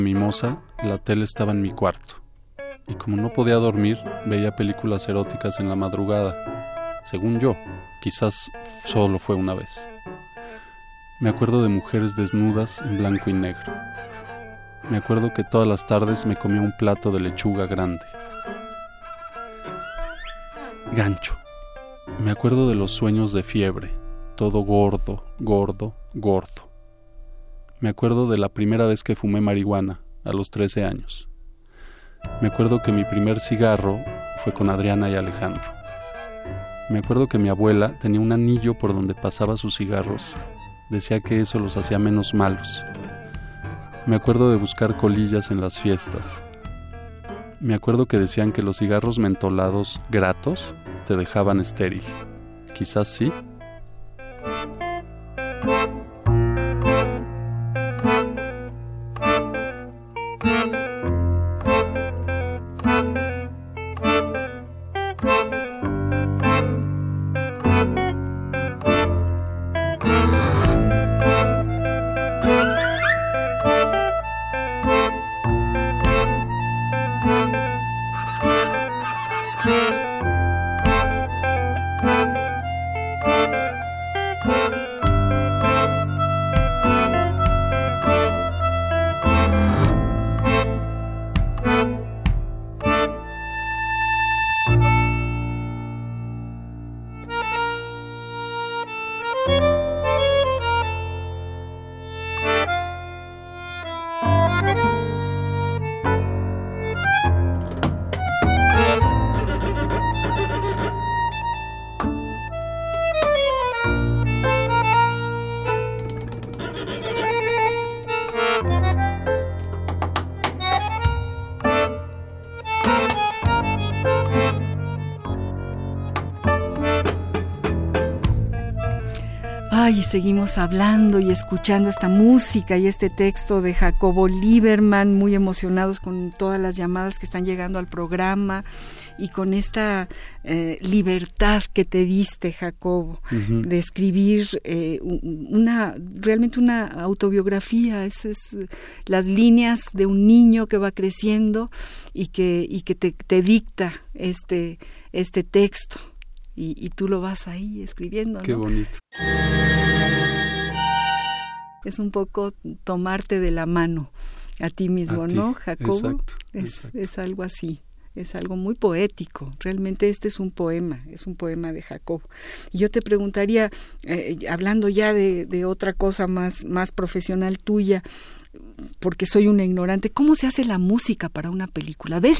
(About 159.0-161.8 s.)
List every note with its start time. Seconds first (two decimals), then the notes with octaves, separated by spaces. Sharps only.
159.18 C#2 D#3 E3 G4 G#6 A#6
160.72 G5 A#5 F#6